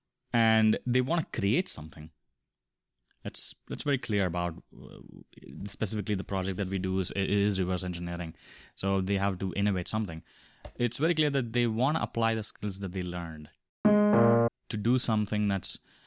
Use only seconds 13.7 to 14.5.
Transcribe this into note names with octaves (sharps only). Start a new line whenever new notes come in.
G#3
A#2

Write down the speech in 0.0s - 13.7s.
and they want to create something. That's that's very clear about uh, specifically the project that we do is is reverse engineering. So they have to innovate something. It's very clear that they want to apply the skills that they learned